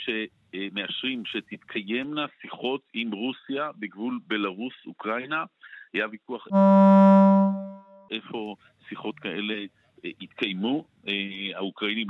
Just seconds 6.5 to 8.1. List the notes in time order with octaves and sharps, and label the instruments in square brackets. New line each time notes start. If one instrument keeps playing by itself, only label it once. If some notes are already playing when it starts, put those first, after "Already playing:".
[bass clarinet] G3